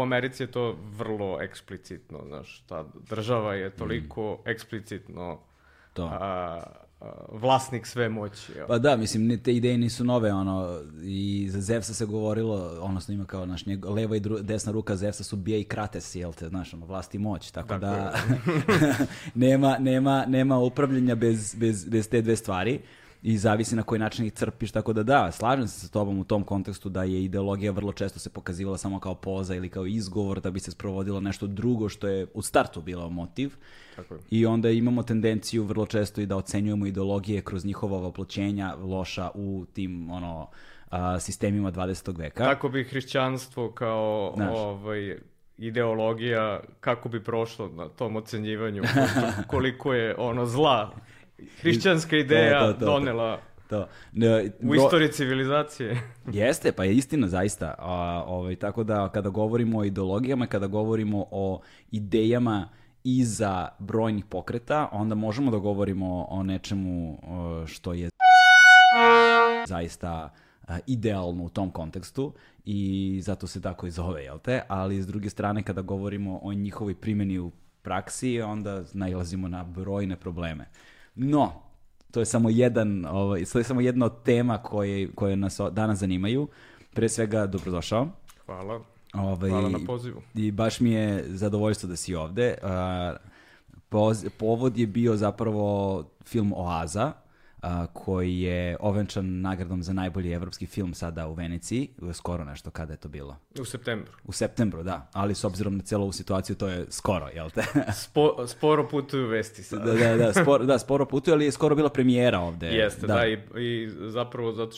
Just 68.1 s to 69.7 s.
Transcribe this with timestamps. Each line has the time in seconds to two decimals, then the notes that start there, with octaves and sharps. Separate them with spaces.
68.23 F#5
68.95 A#3